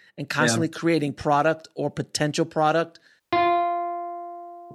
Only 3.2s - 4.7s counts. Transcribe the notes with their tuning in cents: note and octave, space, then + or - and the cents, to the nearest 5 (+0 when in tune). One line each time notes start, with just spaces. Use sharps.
F4 -10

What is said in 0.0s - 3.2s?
and constantly yeah. creating product or potential product